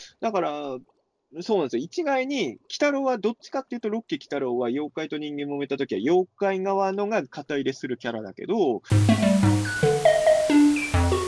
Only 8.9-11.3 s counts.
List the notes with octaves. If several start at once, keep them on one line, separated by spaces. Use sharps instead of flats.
G#2
A3
G3
G#2
F#6
D3
D#5
D#5
D4
D7
F2
F#4